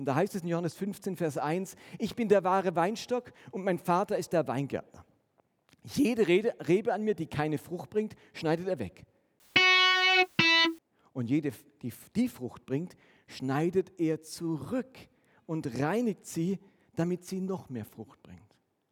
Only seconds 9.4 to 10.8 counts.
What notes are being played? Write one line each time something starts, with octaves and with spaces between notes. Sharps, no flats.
F#4
E4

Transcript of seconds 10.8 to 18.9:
Und jede, die, die Frucht bringt, schneidet er zurück und reinigt sie, damit sie noch mehr Frucht bringt.